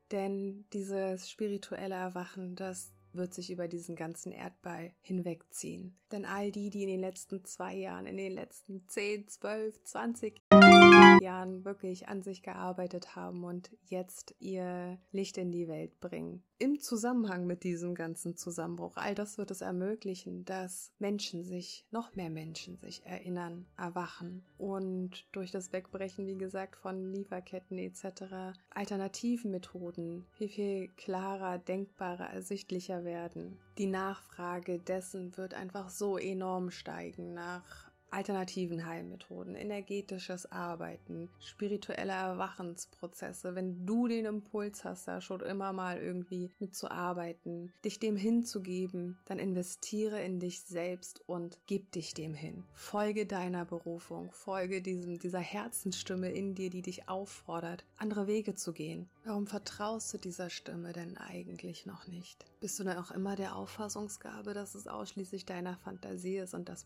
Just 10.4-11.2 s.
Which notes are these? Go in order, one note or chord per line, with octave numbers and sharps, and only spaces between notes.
G3 D#5
F5
F4 D6
F4 C6
G#5
G3
B5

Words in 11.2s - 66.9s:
Jahren wirklich an sich gearbeitet haben und jetzt ihr Licht in die Welt bringen, im Zusammenhang mit diesem ganzen Zusammenbruch, all das wird es ermöglichen, dass Menschen sich, noch mehr Menschen sich erinnern, erwachen und durch das Wegbrechen, wie gesagt, von Lieferketten etc. alternativen Methoden viel, viel klarer, denkbarer, ersichtlicher werden. Die Nachfrage dessen wird einfach so enorm steigen nach alternativen Heilmethoden, energetisches Arbeiten, spirituelle Erwachensprozesse, wenn du den Impuls hast, da schon immer mal irgendwie mitzuarbeiten, dich dem hinzugeben, dann investiere in dich selbst und gib dich dem hin. Folge deiner Berufung, folge diesem, dieser Herzensstimme in dir, die dich auffordert, andere Wege zu gehen. Warum vertraust du dieser Stimme denn eigentlich noch nicht? Bist du dann auch immer der Auffassungsgabe, dass es ausschließlich deiner Fantasie ist und dass